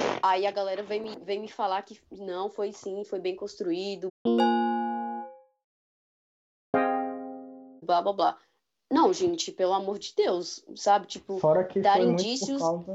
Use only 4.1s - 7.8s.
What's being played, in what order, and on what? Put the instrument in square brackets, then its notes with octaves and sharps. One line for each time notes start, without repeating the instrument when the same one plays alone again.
[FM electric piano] A#3 F4
[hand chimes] C5 G#5
[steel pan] C4 G#4 C5 D#5 F5 G5